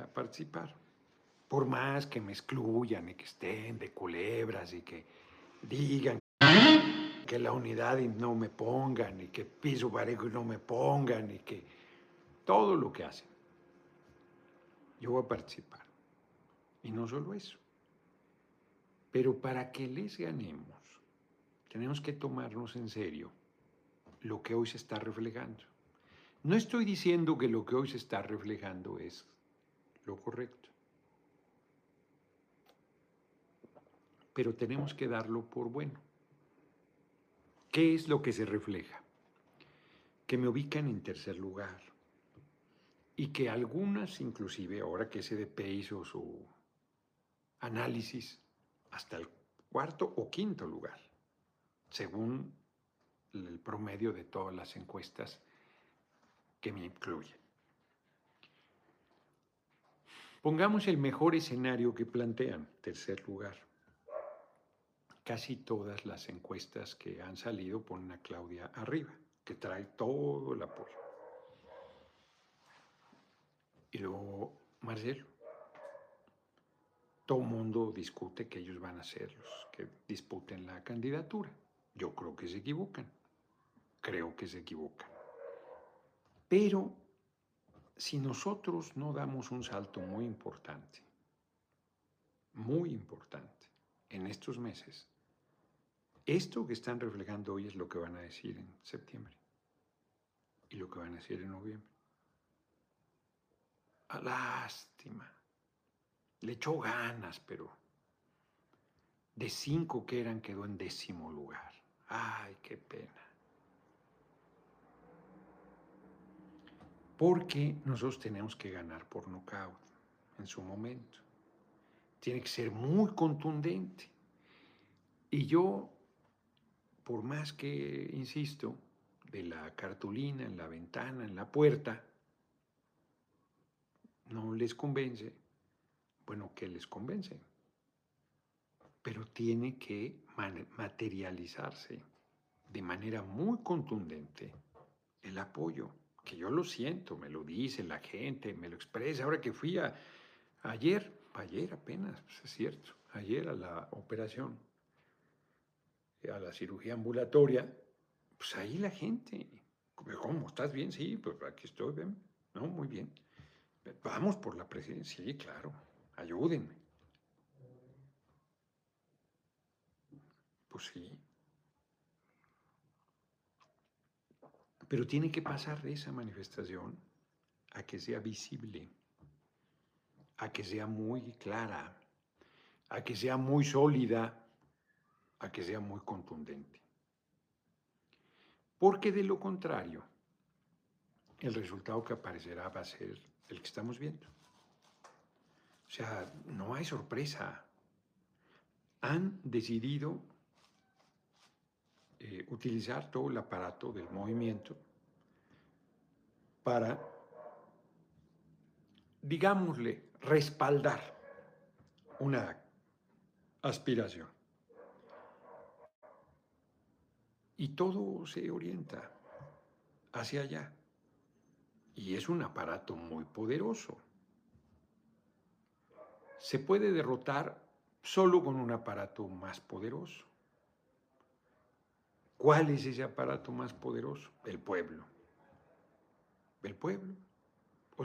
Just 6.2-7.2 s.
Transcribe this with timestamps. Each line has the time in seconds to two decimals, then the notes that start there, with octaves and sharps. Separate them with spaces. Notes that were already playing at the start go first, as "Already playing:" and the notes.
6.42 C#3
6.47 D#3
6.56 A3
6.65 D#4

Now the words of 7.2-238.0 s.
que la unidad y no me pongan y que piso parejo no me pongan y que todo lo que hacen. Yo voy a participar. Y no solo eso. Pero para que les ganemos, tenemos que tomarnos en serio lo que hoy se está reflejando. No estoy diciendo que lo que hoy se está reflejando es lo correcto, pero tenemos que darlo por bueno. ¿Qué es lo que se refleja? Que me ubican en tercer lugar y que algunas, inclusive ahora que SDP hizo su análisis, hasta el cuarto o quinto lugar, según el promedio de todas las encuestas que me incluyen. Pongamos el mejor escenario que plantean, tercer lugar. Casi todas las encuestas que han salido ponen a Claudia arriba, que trae todo el apoyo. Y luego Marcelo todo el mundo discute que ellos van a ser los que disputen la candidatura. Yo creo que se equivocan. Creo que se equivocan. Pero si nosotros no damos un salto muy importante, muy importante, en estos meses, esto que están reflejando hoy es lo que van a decir en septiembre y lo que van a decir en noviembre. A lástima. Le echó ganas, pero de cinco que eran quedó en décimo lugar. Ay, qué pena. Porque nosotros tenemos que ganar por nocaut en su momento. Tiene que ser muy contundente. Y yo, por más que insisto, de la cartulina en la ventana, en la puerta, no les convence, bueno, ¿qué les convence? Pero tiene que materializarse de manera muy contundente el apoyo que yo lo siento, me lo dice la gente, me lo expresa. Ahora que fui a, ayer, ayer apenas, pues es cierto, ayer a la operación, a la cirugía ambulatoria, pues ahí la gente, ¿cómo? ¿Estás bien? Sí, pues aquí estoy bien. No, muy bien. Vamos por la presidencia, sí, claro, ayúdenme. Pues sí. Pero tiene que pasar esa manifestación a que sea visible, a que sea muy clara, a que sea muy sólida, a que sea muy contundente. Porque de lo contrario, el resultado que aparecerá va a ser el que estamos viendo. O sea, no hay sorpresa. Han decidido eh, utilizar todo el aparato del movimiento para, digámosle, respaldar una aspiración. Y todo se orienta hacia allá. Y es un aparato muy poderoso. Se puede derrotar solo con un aparato más poderoso. ¿Cuál es ese aparato más poderoso? El pueblo. El pueblo. O